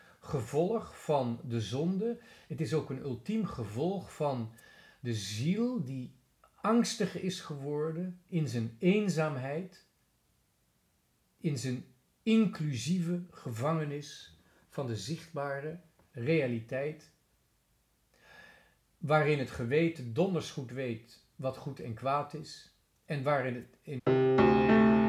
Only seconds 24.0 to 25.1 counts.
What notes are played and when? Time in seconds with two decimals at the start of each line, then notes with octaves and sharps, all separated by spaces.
24.06 C3
24.38 D2
24.69 A3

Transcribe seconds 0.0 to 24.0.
gevolg van de zonde. Het is ook een ultiem gevolg van de ziel die angstig is geworden in zijn eenzaamheid, in zijn inclusieve gevangenis van de zichtbare realiteit, waarin het geweten donders goed weet wat goed en kwaad is, en waarin het, in